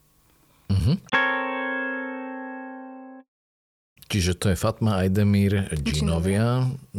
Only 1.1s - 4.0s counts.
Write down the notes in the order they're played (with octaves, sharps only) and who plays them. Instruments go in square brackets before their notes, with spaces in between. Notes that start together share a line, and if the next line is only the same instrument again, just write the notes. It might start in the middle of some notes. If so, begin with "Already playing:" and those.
[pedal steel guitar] C4 A4 A#4 C#5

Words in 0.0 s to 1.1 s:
Uh-huh.